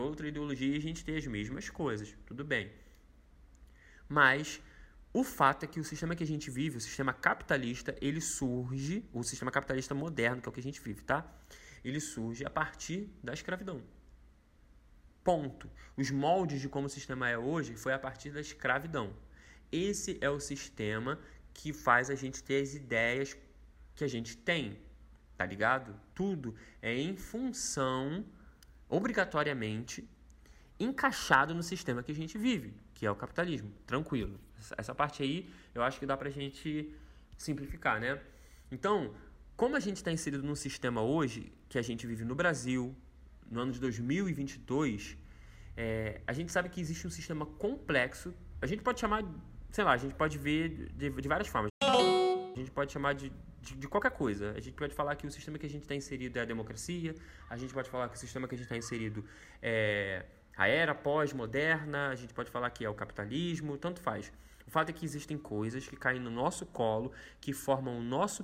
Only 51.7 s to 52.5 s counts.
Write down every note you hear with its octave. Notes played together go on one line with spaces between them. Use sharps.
C#4
C4
B3
F#4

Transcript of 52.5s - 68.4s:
A gente pode chamar de, de, de, qualquer coisa. A gente pode falar que o sistema que a gente está inserido é a democracia. A gente pode falar que o sistema que a gente está inserido é a era pós-moderna. A gente pode falar que é o capitalismo. Tanto faz. O fato é que existem coisas que caem no nosso colo, que formam o nosso